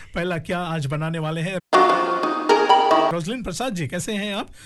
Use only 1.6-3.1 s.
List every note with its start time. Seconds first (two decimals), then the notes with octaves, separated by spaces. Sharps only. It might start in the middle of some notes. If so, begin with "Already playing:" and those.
1.73 F#3 D4 F4
1.89 F3
2.23 D#4
2.49 G#4 A#4
2.69 G5 B5
2.91 D#3 E4